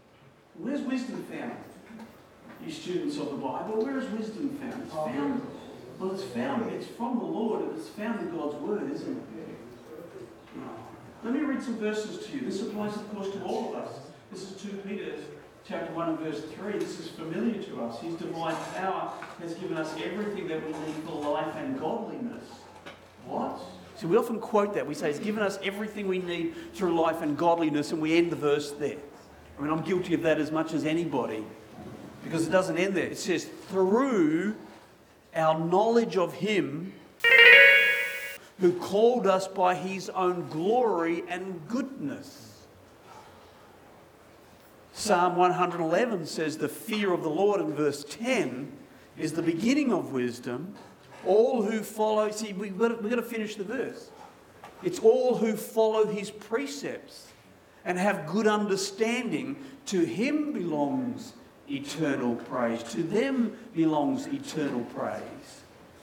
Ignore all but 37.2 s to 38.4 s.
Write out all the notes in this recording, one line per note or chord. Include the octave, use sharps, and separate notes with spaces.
A#4
C5
A#4
B4
C#5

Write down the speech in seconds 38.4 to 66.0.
who called us by His own glory and goodness. Psalm 111 says, The fear of the Lord in verse 10 is the beginning of wisdom. All who follow, see, we've got, to, we've got to finish the verse. It's all who follow his precepts and have good understanding. To him belongs eternal praise. To them belongs eternal praise.